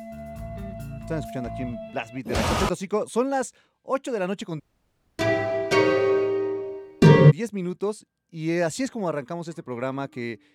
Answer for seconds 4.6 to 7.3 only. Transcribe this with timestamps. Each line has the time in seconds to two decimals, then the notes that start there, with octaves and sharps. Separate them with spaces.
5.19 E4 G4
5.71 D#4 G4 C#5
7.02 D3 G4 A#4 C#5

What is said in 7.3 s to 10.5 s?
10 minutos y eh, así es como arrancamos este programa que